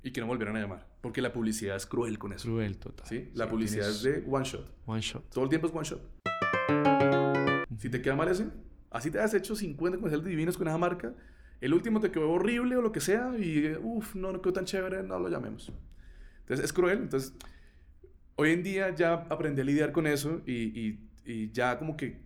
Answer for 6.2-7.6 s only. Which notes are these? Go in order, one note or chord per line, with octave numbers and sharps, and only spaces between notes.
E5
D5
C5
D3
C#4
C#3
F4
B4
D5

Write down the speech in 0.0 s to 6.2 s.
Y que no volvieran a llamar. Porque la publicidad es cruel con eso. Cruel, total. ¿Sí? La publicidad es de one shot. One shot. Todo el tiempo es one shot.